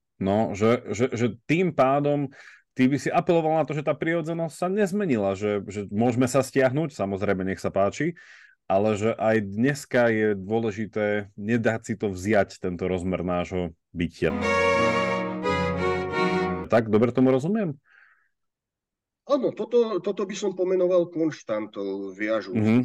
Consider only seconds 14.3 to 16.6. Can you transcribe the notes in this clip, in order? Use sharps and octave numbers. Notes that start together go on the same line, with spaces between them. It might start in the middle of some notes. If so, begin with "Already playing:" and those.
Already playing: F2 F3 G#3 B3
A#4 C#5
A#2 F#3 A#3 D#4
F2 C#3 F#3 C#4 G#4 B4
F#4 A#4
F2 D#3 F#3 F#4 A#4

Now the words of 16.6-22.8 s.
Tak, dobre tomu rozumiem? Áno, toto, toto by som pomenoval konštantov viažu, mm-hmm.